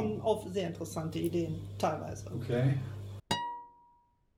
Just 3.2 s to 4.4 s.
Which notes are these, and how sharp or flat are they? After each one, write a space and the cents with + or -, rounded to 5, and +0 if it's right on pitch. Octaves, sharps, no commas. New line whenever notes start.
A#5 +45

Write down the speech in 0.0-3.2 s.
kommen auf sehr interessante Ideen, teilweise. Okay.